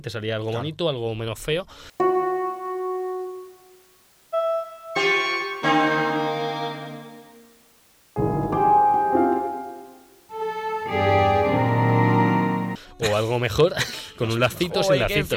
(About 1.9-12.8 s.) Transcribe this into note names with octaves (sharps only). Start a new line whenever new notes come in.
F#4
E5
F4 G4 C5 C#6
D3 A#3 C4 D#4
D1 G#1 G#4
G4 G#4 C5 G5 D6
G4
C4 F4 F5
A4
E2 G2 G4 G#4 D5
A#2 D#3 F#3 C4 D4 A#4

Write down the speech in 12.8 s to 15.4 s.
o algo mejor, con un lacito sin Uy, qué lacito.